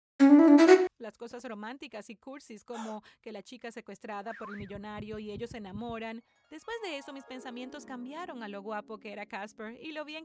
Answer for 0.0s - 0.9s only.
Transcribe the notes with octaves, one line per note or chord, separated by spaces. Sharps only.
C#4
D4
E4
D4
E4
F#4